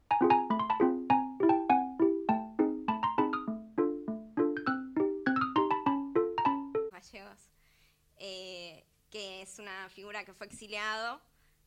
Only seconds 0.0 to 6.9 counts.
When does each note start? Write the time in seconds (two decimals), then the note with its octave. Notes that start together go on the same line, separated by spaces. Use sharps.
0.11 G#5 A#5
0.21 C4 F4 G#4
0.30 G#5 A#5
0.50 A3 B5
0.59 C6
0.70 A5 B5
0.80 C4 F4 G#4
1.10 C4 G#5 A#5
1.40 E4 G4
1.49 G5 A5
1.70 C4 F#5 G#5
2.00 E4 G4
2.29 A3 G5 A5
2.59 C4 D#4 G#4
2.88 A3 A5 B5
3.03 A#5 C6
3.18 C4 D#4 G#4 A5 B5
3.33 D#6 F6
3.48 A3
3.78 D4 F4 A4
4.08 A3
4.37 D4 F4 A4
4.57 G6
4.66 C4 E6 F#6
4.97 D#4 G4
5.26 C4 F#6 G#6
5.36 E6
5.41 D#6 F6
5.56 D#4 G4 A#5 C6
5.71 A5 B5
5.86 C#4 A5 B5
6.16 F4 A4
6.38 A#5
6.45 C#4 A5 B5
6.75 A4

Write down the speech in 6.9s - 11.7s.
gallegos. Eh, que es una figura que fue exiliado